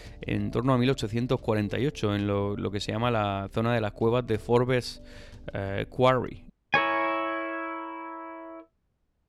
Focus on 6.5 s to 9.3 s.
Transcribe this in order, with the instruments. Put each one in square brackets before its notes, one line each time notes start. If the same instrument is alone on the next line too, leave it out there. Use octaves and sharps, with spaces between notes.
[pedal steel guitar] E4 A#4 C#5 G#5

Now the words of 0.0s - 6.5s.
en torno a 1848, en lo que se llama la zona de las cuevas de Forbes eh, Quarry.